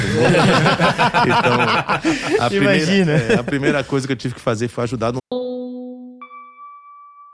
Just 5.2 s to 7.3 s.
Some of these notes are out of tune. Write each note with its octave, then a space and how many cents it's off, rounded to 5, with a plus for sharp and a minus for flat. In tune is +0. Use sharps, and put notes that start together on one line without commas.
B3 +20
D6 -25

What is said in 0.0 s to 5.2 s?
mundo. então, a primeira, é, a primeira coisa que eu tive que fazer foi ajudar no